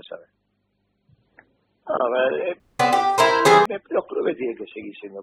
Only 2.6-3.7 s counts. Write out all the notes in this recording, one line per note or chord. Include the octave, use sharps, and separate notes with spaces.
B3 C4 D5
G4
E4 A#4 C5
E3 G3 G#4 C5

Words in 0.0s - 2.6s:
saber? Eh,